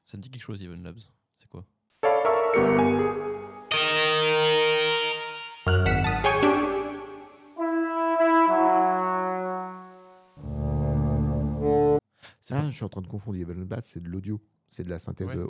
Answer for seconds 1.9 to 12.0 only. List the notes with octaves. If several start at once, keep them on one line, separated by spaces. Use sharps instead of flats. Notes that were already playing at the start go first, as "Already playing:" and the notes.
A4 C#5 D5 F5 B5
A#4 E5 A5 C#6 E6
G1 B3 G4 A#4 C#7
G#5
G#4
A#4 D#5
F#2 F6 F#6
G#1 F#5 B6 E7
A5 D#6
G#4 C#5 G5 G#5 C#6
D4 G4 C#6 E6 D7
E4
E4
F#3
D2 A#2
D3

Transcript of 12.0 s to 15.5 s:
Ah, pas- je suis en train de confondre Eleven Labs, c'est de l'audio. C'est de la synthèse Ouais.